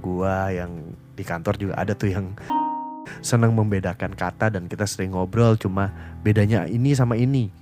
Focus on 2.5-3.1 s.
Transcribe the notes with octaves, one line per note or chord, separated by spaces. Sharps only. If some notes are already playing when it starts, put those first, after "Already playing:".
Already playing: C4 D#4